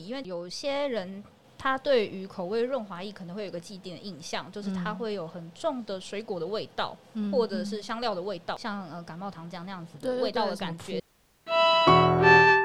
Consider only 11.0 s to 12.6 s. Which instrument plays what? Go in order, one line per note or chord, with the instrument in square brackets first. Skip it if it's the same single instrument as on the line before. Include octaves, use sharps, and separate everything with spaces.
[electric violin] E5 B5
[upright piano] E1 F#4 C#6
[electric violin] G4 A5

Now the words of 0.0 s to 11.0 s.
因为有些人他对于口味润滑液可能会有一个既定的印象，就是它嗯。会有很重的水果的味道，嗯或者是香料的味道，像呃感冒糖浆那样子的味道的感觉。